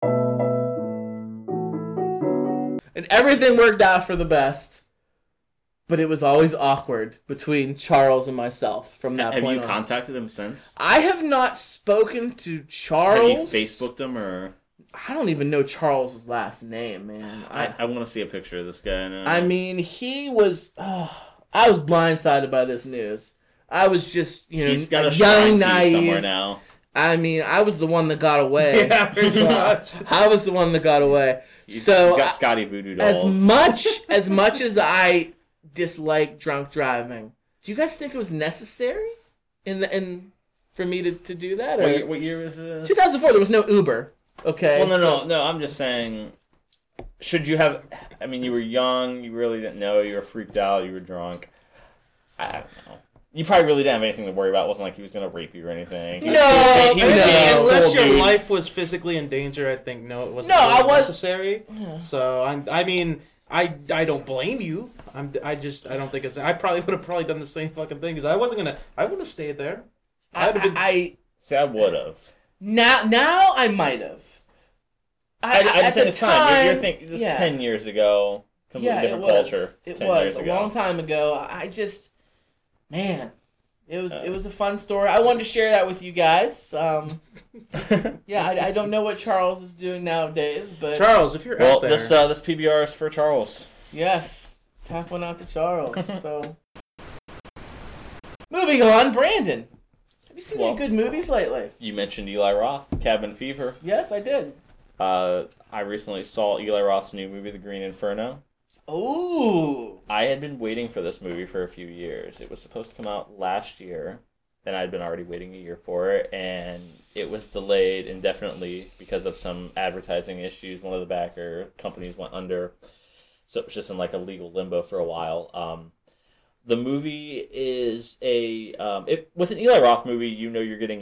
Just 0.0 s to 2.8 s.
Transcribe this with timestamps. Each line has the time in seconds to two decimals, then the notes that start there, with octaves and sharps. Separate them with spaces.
0.02 B2 A3 B4 E5
0.39 B4 E5
0.76 A2 A3
1.48 A2 E3 A3 F#4
1.72 E4 A4
1.97 F#4
2.20 D3 F#3 B3 E4
2.45 F#4